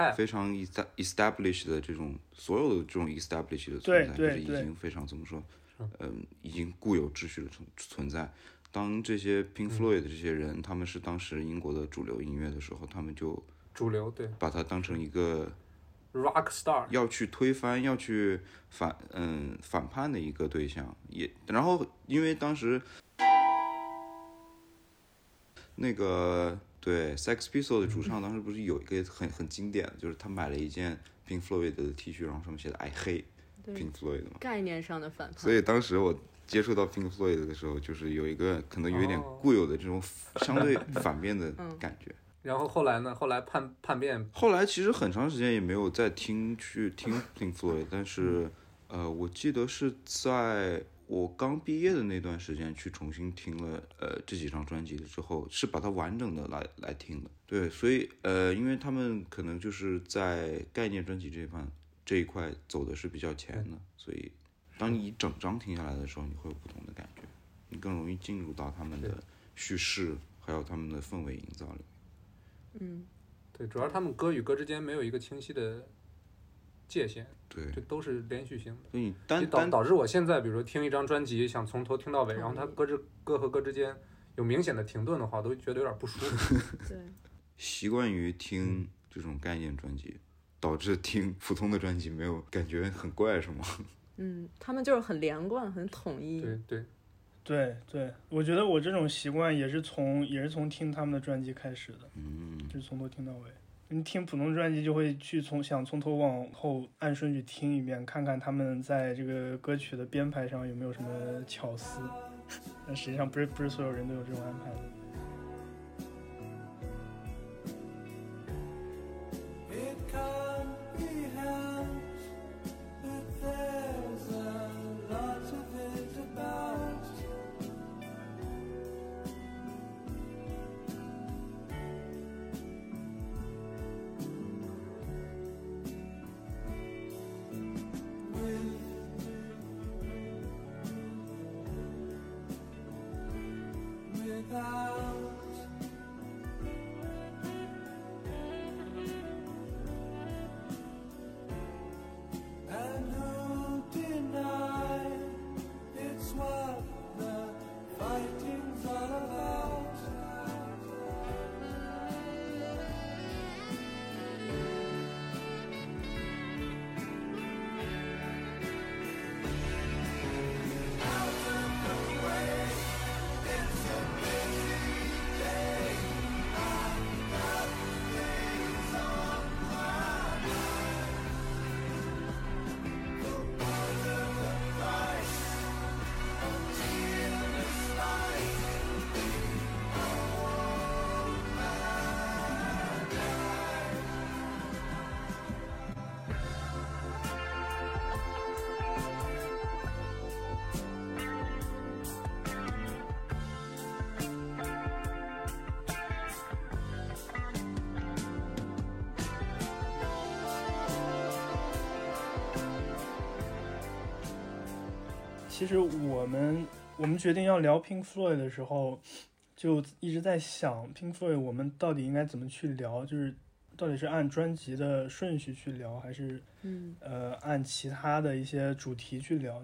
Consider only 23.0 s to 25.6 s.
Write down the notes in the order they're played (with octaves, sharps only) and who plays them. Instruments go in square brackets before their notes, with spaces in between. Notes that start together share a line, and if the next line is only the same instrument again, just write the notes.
[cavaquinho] E4 G5 A#5 B5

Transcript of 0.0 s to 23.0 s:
非常 esta- established 的这种所有的这种 established 的存在，就是已对对经非常怎么说，嗯，已经固有秩序的存存在。当这些 Pink Floyd 的这些人，他们是当时英国的主流音乐的时候，他们就主流对把它当成一个 rock star，要去推翻、要去反嗯反叛的一个对象，也然后因为当时